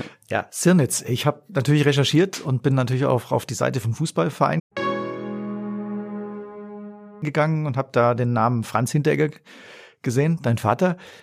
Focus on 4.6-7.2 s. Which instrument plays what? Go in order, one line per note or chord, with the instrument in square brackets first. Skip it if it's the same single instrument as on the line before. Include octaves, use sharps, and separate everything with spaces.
[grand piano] B2 E3 C#4 [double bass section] G#3 [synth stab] C#5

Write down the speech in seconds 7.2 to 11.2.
gegangen und habe da den Namen Franz Hinteregger gesehen. Dein Vater,